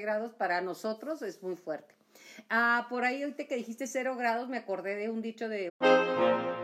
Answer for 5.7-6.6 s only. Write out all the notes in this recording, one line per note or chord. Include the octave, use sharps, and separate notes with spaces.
F3 C4 D#4 G#4 C5
A#2 F3 C4